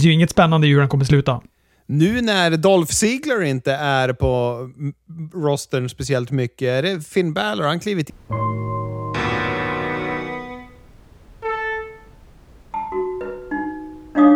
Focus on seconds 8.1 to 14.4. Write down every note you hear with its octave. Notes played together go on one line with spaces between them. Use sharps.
A2 D#3 F#3 C#5 C6
D2 G2 A#2 B3
A4
A5
F#4
B4
D#4
D4 D#4 C#5 F5 D6 D#6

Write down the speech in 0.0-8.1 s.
ju inget spännande i hur den kommer sluta. Nu när Dolph Ziggler inte är på rostern speciellt mycket, är det Finn Balor? Han klivit